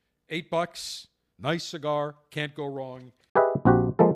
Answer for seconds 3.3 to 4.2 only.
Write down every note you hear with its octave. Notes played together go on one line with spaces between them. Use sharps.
G4 G#4 B4 D#5 E5
A#1 C4 F#4 G4
F3 G#3 A#3 A4